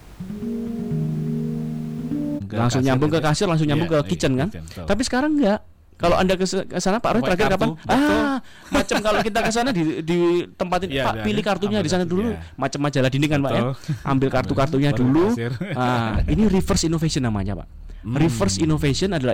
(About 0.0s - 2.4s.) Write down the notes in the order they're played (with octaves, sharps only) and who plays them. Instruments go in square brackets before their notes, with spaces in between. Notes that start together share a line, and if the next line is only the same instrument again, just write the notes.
[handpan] F#3
G#3
A#3
G#3
F#3
D#3
F#3
G#3
A#3
B3
D4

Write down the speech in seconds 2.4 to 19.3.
ke langsung kasir nyambung ke gitu. kasir, langsung nyambung Iya, ke kitchen iya, kan? kitchen, betul. Tapi sekarang enggak. Kalau Anda ke sana Pak Roy terakhir kapan? betul. Ah, macam kalau kita ke sana di di tempatin Iya, Pak ada, pilih ada. kartunya di sana dulu. iya. Macam majalah dinding kan Pak ya. Ambil kartu-kartunya dulu. Ah, ini reverse innovation namanya, Pak. Hmm. Reverse innovation adalah